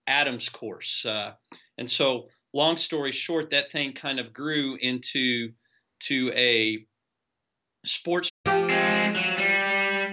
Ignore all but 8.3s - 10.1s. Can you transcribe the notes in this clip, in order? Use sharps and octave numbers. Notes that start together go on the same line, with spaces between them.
F3 G4
G#3 C4
F#3
G3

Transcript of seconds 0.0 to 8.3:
Adams Course. Uh, and so, long story short, that thing kind of grew into to a sports